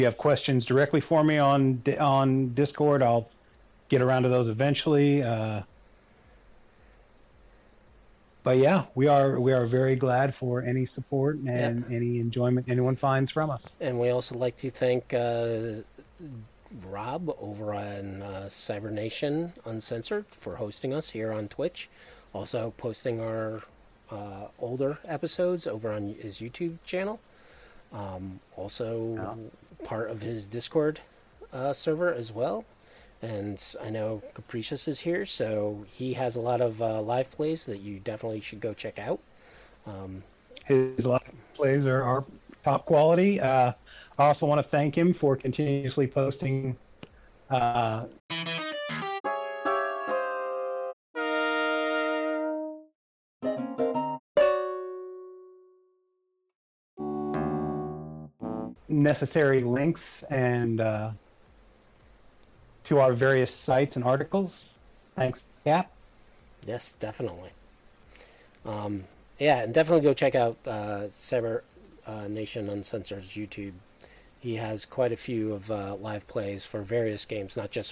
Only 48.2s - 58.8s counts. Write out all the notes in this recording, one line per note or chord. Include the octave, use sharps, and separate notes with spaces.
E3
E3
D#4
D5
D#2
G4
G#4 C#5 E5
G4 C#5 E5 F5
C5 D#5 F5
D#4 A#4 D#5 F5
C4 G#4 D5 D#5 G#5
A#3 C4 C#4
C4 D4 A#4 C5 D#5 F5
D3 C4 D#5 A#5
F#4 C#5 D5
D2 F#4
D#2
B1 A2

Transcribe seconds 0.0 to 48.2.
you have questions directly for me on on Discord, I'll get around to those eventually. Uh, but yeah, we are we are very glad for any support and any enjoyment anyone finds from us. And we also like to thank uh, Rob over on uh, Cyber Nation Uncensored for hosting us here on Twitch. Also posting our uh, older episodes over on his YouTube channel. Um, also Yeah. part of his Discord uh, server as well. And I know Capricious is here, so he has a lot of uh, live plays that you definitely should go check out. Um, His live plays are, are top quality. Uh, I also want to thank him for continuously posting uh,